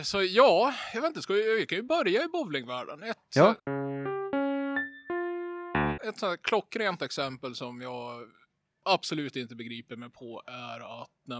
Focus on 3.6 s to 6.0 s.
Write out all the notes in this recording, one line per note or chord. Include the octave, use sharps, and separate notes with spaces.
C#3
G4
C#4
A6
F4
D2